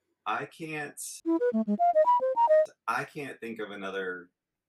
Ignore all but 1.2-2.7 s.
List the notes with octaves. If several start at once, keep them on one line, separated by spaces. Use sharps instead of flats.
E4
B4
A3
G#3
F5
D#5
B5
C5
A#5
D#5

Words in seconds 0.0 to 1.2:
I can't